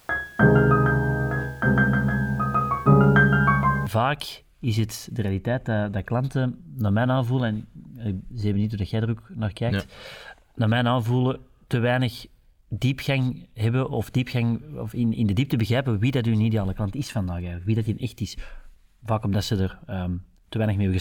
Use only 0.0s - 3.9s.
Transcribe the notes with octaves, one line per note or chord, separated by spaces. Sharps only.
G#6
C#2 C3 D#3 G#3 G6
F6
D#6
G6
G#6
C#2 C3 G3 G6
G6
G6
G#6
D#6
D#6
C#6
C#2 C#3 G3 D#6
F6
G6
F6
C#6
C6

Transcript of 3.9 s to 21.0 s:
vaak is het de realiteit dat, dat klanten, naar mijn aanvoelen, en ik zie niet hoe jij er ook naar kijkt, naar mijn aanvoelen te weinig diepgang hebben of diepgang of in, in de diepte begrijpen wie dat hun ideale klant is vandaag eigenlijk, wie dat in echt is. Vaak omdat ze er um, te weinig mee hebben